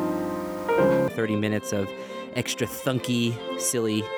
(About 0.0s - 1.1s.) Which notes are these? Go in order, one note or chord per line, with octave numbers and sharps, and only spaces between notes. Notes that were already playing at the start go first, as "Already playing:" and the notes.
Already playing: G2 F3 C4 D#4
A#4
C#2 C#3 F3 C5